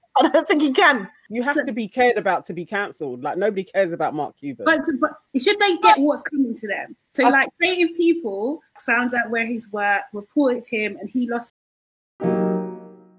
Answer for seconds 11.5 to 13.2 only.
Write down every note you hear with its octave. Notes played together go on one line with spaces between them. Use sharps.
F#3 A#3 D#4 G4